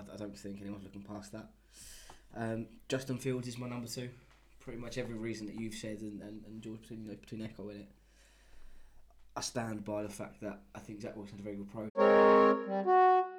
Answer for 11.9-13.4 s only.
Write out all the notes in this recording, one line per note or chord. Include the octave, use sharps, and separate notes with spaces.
G#3 C4 A#4 C#5
G3
F#4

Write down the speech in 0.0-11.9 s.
I, I don't think anyone's looking past that. Um, Justin Fields is my number two. Pretty much every reason that you've said and, and, and George between, you know, between Echo in it. I stand by the fact that I think Zach Wilson had a very good pro